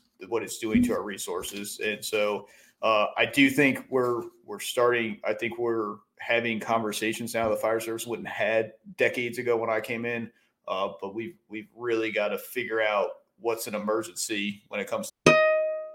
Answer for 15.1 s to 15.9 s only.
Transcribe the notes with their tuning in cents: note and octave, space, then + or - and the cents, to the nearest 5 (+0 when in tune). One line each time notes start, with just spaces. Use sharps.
D#5 +10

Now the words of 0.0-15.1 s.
what it's doing to our resources. And so uh, I do think we're we're starting. I think we're having conversations now. The fire service wouldn't had decades ago when I came in, uh, but we've we've really got to figure out what's an emergency when it comes